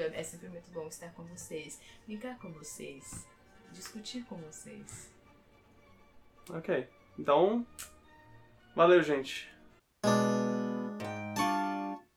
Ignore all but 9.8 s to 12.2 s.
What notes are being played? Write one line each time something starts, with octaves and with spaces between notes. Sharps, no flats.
B2 G#3 B3 D4
G#2 G5
G3 D4 F4 A5 C#6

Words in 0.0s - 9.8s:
É sempre muito bom estar com vocês, brincar com vocês, discutir com vocês. Ok. Então. Valeu, gente.